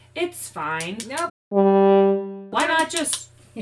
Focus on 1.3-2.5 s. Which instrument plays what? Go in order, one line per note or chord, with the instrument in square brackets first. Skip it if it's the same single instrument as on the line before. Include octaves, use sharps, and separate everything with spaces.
[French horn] G3